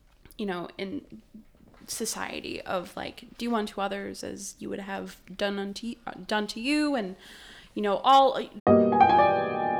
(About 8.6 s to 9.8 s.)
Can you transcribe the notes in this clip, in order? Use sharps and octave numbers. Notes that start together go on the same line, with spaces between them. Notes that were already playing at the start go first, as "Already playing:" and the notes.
B2 G3 A#3 D#5
G#5
G5
G#5
D5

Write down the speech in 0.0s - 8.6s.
you know, in society of like do unto others as you would have done unto done to you, and you know, all